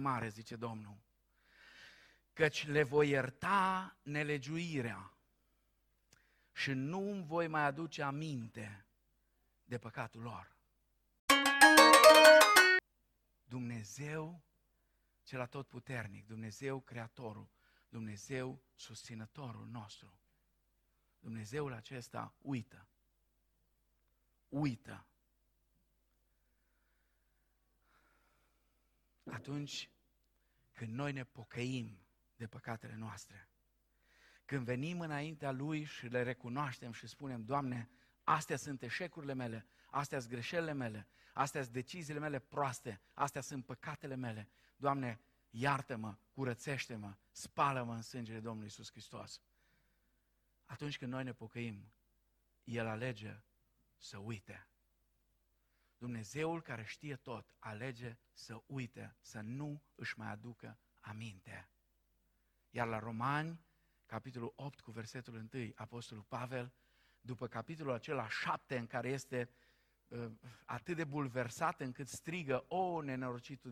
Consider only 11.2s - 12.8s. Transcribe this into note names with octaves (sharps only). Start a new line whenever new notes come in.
C#4
C#4
D#4 G#5
A#3 C#5
A#3 C#5
D#5
D#4
D#5
C#4 F#6
G#4 D#6
F#4 F#6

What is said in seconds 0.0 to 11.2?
mare, zice Domnul. Căci le voi ierta nelegiuirea și nu îmi voi mai aduce aminte de păcatul lor.